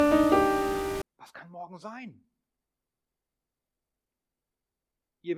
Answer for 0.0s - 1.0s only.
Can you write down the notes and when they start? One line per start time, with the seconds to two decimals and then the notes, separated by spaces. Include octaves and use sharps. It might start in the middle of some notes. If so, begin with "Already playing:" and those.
Already playing: D4
0.11 D#4
0.32 G4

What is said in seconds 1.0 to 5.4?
Was kann morgen sein? Ihr